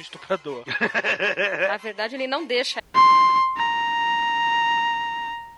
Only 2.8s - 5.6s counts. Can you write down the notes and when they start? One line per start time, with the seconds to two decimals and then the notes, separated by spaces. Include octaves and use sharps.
2.95 C6
3.57 A#5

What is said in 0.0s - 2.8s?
um estuprador. Na verdade, ele não deixa